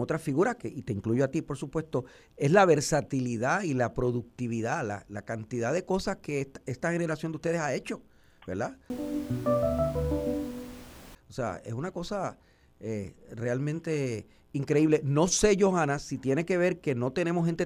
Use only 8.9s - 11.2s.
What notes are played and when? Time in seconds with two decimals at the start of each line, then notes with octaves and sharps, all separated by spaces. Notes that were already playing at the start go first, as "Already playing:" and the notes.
Already playing: B3
8.98 D4
9.14 D4
9.30 B2
9.46 B3 D5
9.62 D2 E5
9.79 D3 E5
9.95 D2 B4
10.11 D4
10.27 B3